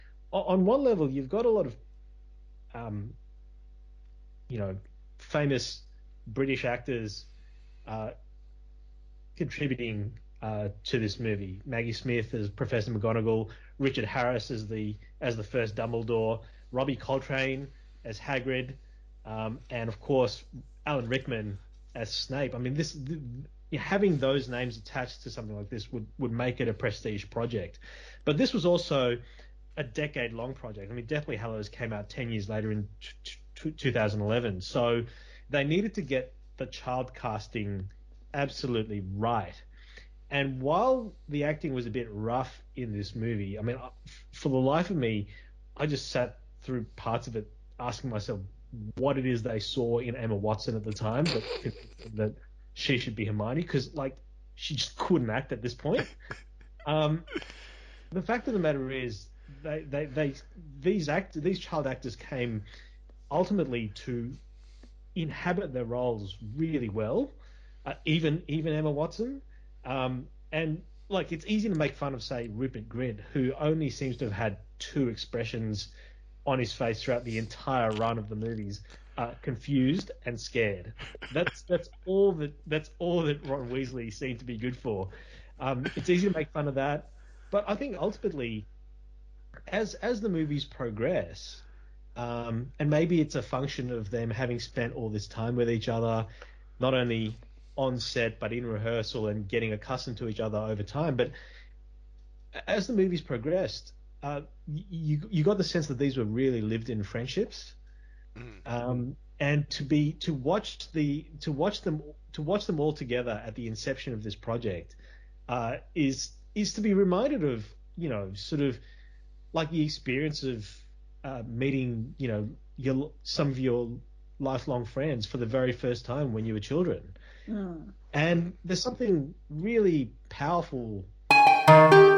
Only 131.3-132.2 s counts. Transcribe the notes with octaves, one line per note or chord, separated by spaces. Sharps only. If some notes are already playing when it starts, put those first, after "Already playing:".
G#5
G5
D#3
G4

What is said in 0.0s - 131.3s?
On one level, you've got a lot of, um, you know, famous British actors uh, contributing uh, to this movie. Maggie Smith as Professor McGonagall, Richard Harris as the as the first Dumbledore, Robbie Coltrane as Hagrid, um, and of course Alan Rickman as Snape. I mean, this th- having those names attached to something like this would would make it a prestige project. But this was also a decade long project. I mean, Deathly Hallows came out ten years later in t- t- 2011, so they needed to get the child casting absolutely right. And while the acting was a bit rough in this movie, I mean, for the life of me, I just sat through parts of it asking myself what it is they saw in Emma Watson at the time that that she should be Hermione because like she just couldn't act at this point. Um, the fact of the matter is they they, they these act these child actors came ultimately to inhabit their roles really well. Uh, even even Emma Watson, um, and like it's easy to make fun of say Rupert Grint, who only seems to have had two expressions on his face throughout the entire run of the movies, uh, confused and scared. That's that's all that that's all that Ron Weasley seemed to be good for. Um, it's easy to make fun of that, but I think ultimately, as as the movies progress, um, and maybe it's a function of them having spent all this time with each other, not only on set but in rehearsal and getting accustomed to each other over time. But as the movies progressed, uh, you you got the sense that these were really lived-in friendships, um, and to be to watch the to watch them to watch them all together at the inception of this project uh, is is to be reminded of you know sort of like the experience of uh, meeting you know your some of your lifelong friends for the very first time when you were children. And there's something really powerful